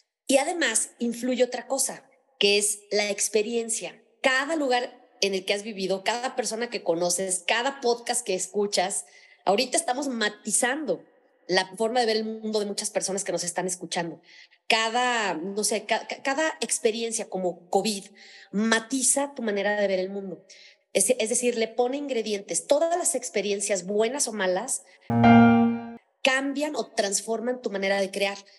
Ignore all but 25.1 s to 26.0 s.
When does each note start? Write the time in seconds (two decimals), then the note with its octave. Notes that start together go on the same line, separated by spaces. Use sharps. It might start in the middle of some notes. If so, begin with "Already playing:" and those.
Already playing: A#2
25.24 A#3 F5 G5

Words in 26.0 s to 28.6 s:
cambian o transforman tu manera de crear.